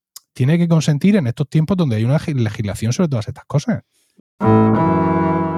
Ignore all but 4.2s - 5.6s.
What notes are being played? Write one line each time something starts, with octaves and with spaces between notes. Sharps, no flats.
A1 A2
F#2 E3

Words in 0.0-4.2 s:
tiene que consentir en estos tiempos donde hay una legislación sobre todas estas cosas.